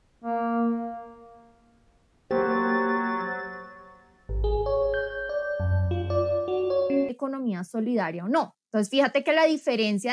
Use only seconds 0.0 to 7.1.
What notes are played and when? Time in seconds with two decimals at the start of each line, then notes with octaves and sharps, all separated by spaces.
0.24 A#3
2.31 F#3 A#3 G4 C5 A6
4.29 G#1
4.44 G#4
4.66 C#5
4.94 G6
5.29 D5
5.60 F#2
5.91 F4
6.10 D5
6.48 F#4
6.70 C#5
6.90 C#4